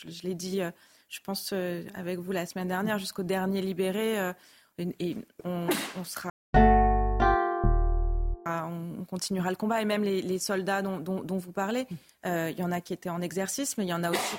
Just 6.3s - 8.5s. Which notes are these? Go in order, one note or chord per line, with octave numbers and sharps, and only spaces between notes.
G1 A3 F#4
F4 G4
D#1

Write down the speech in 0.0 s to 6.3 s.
l'ai dit, je pense avec vous la semaine dernière, jusqu'au dernier libéré et on,